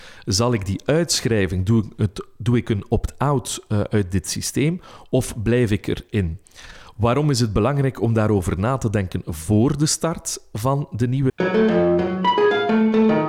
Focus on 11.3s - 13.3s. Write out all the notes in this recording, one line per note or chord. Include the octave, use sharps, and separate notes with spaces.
F#3
A3
F2
F#3
B5
G#4
F5
A3
A3
D#3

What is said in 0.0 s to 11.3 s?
Zal ik die uitschrijven? Doe, het, doe ik een opt-out uh, uit dit systeem of blijf ik erin? Waarom is het belangrijk om daarover na te denken voor de start van de nieuwe